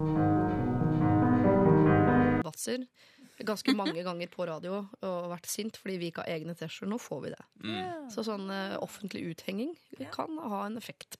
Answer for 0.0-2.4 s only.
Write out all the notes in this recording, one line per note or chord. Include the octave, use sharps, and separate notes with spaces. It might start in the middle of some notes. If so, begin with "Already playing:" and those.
Already playing: D#3
G#2
F#3
B2
D#3
G#2
B3
G3
D#3
G#2
B3